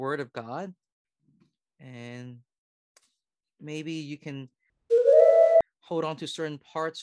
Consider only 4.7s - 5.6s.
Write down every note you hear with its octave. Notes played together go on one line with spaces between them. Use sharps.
A#4
B4
C#5
D#5
E5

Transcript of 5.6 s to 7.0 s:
hold on to certain parts